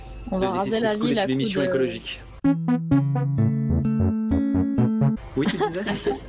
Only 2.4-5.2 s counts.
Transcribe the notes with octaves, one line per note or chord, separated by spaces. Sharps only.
E3 C#4
B3
C#3 C#4
B3
A2 A3
E2
A3
F#2
E2 C#4
F#2
B2 A3
C#3